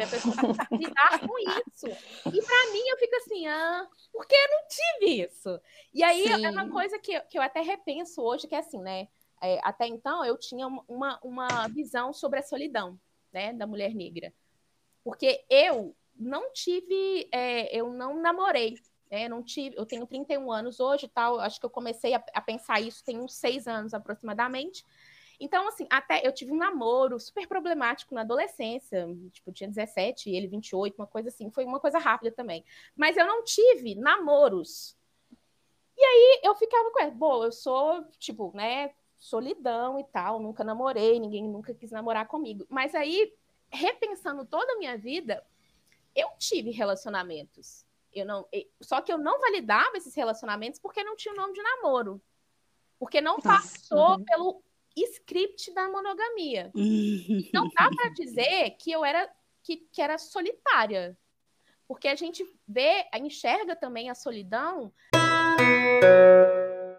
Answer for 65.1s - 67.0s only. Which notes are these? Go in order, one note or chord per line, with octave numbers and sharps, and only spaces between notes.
E4
B3
F#3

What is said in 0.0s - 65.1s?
A pessoa tá lidar com isso. E para mim, eu fico assim: ah, porque eu não tive isso? E aí Sim. é uma coisa que, que eu até repenso hoje, que é assim, né? É, até então, eu tinha uma, uma visão sobre a solidão, né, da mulher negra. Porque eu não tive, é, eu não namorei, né? Não tive, eu tenho 31 anos hoje, tal. Acho que eu comecei a, a, pensar isso tem uns seis anos aproximadamente. Então, assim, até eu tive um namoro super problemático na adolescência, tipo, tinha 17 e ele 28, uma coisa assim, foi uma coisa rápida também. Mas eu não tive namoros. E aí eu ficava com ela, bom, eu sou, tipo, né, solidão e tal, nunca namorei, ninguém nunca quis namorar comigo. Mas aí, repensando toda a minha vida, eu tive relacionamentos. Eu não, só que eu não validava esses relacionamentos porque não tinha o nome de namoro. Porque não passou uhum. pelo script da monogamia. não dá para dizer que eu era que, que era solitária. Porque a gente vê, enxerga também a solidão